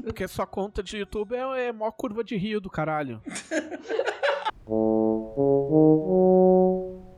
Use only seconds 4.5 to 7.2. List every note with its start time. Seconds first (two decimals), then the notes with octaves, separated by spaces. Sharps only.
4.70 A2
5.37 C#3
5.70 D#3
6.04 F#3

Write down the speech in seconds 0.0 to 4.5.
porque sua conta de YouTube é, é mó curva de rio do caralho.